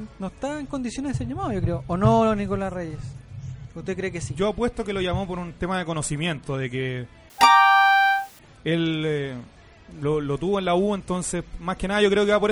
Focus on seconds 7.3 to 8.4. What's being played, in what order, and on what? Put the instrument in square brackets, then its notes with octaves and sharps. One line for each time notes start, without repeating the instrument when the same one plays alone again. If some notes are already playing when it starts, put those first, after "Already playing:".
[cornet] G5 [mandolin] A#5 D6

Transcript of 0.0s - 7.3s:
no está en condiciones de ser llamado, yo creo. ¿O no, Nicolás Reyes? ¿Usted cree que sí? Yo apuesto que lo llamó por un tema de conocimiento, de que